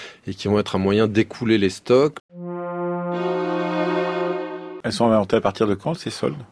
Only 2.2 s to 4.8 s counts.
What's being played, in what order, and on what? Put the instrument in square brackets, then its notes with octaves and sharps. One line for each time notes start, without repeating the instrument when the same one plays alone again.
[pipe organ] F3
[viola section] D#4 F#4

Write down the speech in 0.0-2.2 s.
et qui vont être un moyen d'écouler les stocks.